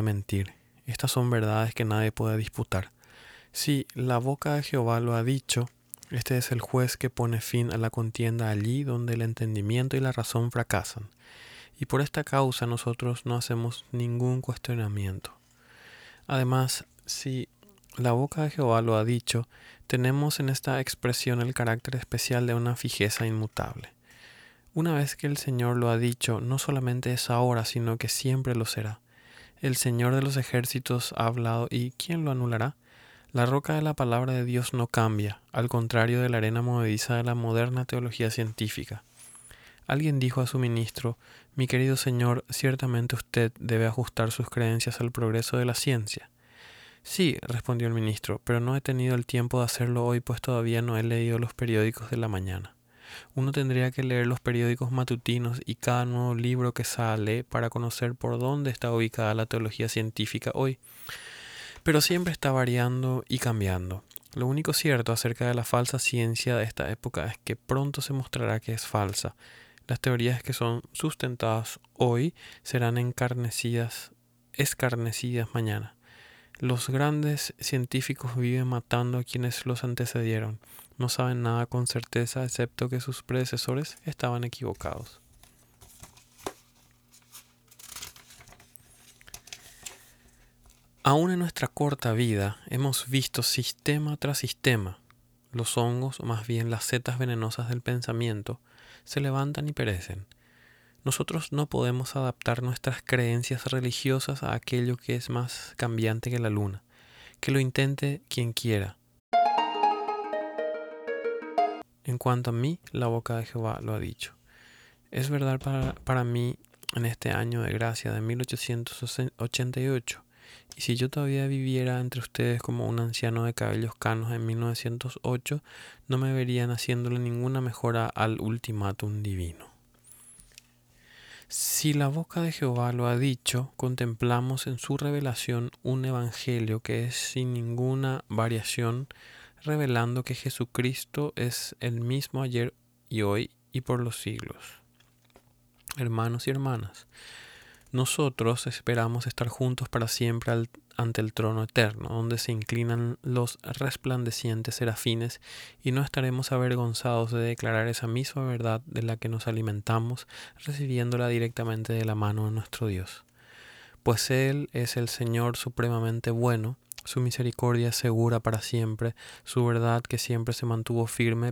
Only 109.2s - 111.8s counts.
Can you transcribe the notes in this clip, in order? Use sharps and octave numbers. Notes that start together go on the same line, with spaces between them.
F5
G#5
D#4 A#5
G#4
G#5
G#4
G#4 G#5
D#4
D#5
D#4
A#4 D#5
A#4
D#4
A#4 C#5
A#4
D#4
G#4 F5